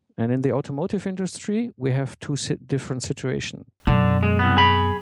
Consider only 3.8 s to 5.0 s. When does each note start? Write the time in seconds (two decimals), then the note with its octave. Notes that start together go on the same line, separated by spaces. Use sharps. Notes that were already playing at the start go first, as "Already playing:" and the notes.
3.87 F#2 B2 D3
4.23 G#3
4.39 C2 B3
4.57 G#4 B5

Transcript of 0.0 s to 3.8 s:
And in the automotive industry, we have two si- different situations.